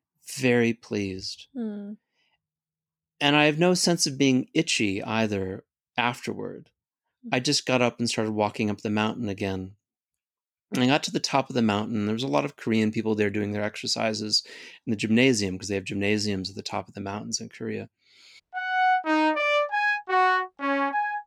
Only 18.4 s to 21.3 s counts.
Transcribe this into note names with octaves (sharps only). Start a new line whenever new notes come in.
F#5
D#4
D5
G#5
F#4
C#4
G#5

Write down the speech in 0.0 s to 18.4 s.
very pleased. Hmm. and i have no sense of being itchy either afterward. I just got up and started walking up the mountain again and i got to the top of the mountain there was a lot of korean people there doing their exercises in the gymnasium because they have gymnasiums at the top of the mountains in korea.